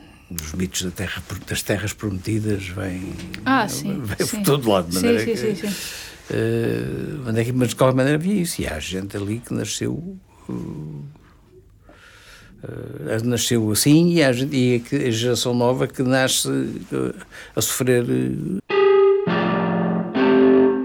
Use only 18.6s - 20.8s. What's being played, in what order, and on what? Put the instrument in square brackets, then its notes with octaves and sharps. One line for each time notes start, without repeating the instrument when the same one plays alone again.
[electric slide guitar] G4 G#4
F3 A3 F4 G#4 D5
A3 C4 G4 A4